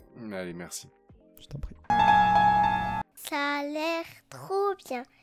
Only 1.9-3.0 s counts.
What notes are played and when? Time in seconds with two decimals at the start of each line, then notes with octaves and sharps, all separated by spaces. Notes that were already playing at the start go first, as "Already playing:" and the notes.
Already playing: A#2 F#3 A#3 G#5
1.99 A5
2.08 G#5
2.35 G#5
2.63 A5